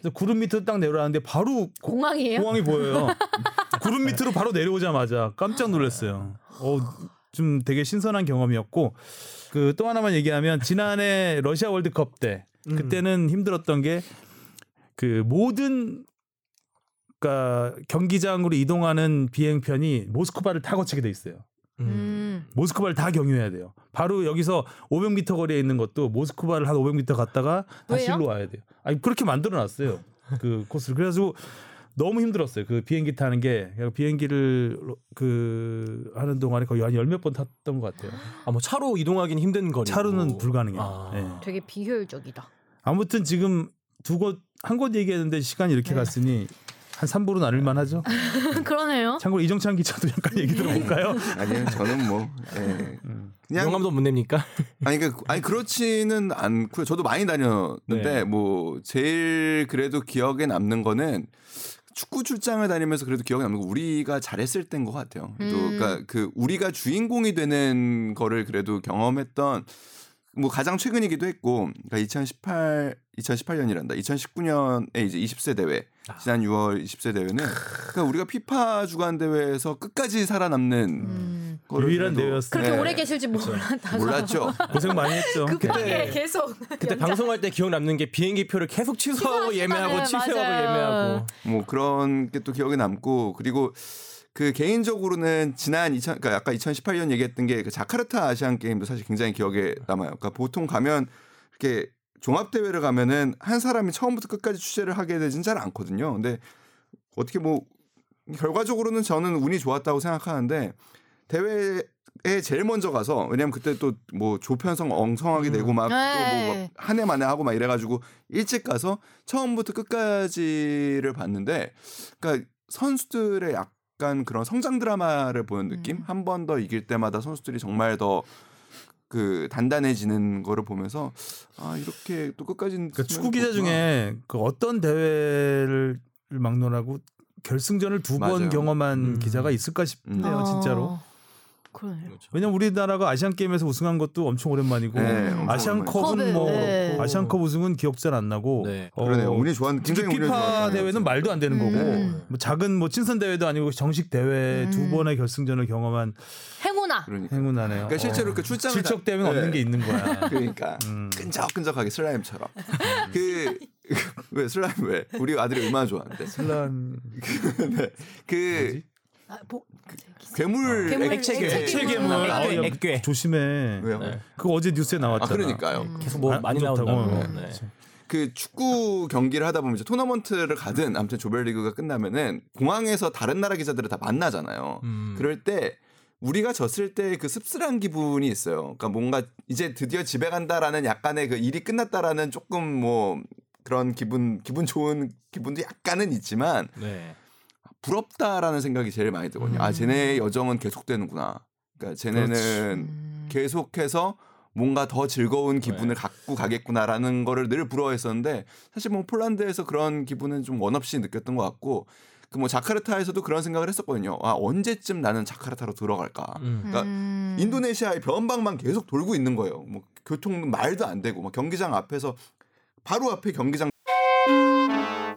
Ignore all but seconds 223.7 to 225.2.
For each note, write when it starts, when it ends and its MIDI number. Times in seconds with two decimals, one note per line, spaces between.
223.88 224.67 72
223.88 224.25 78
224.28 224.80 61
224.67 225.10 44
224.67 225.10 56
224.67 225.10 57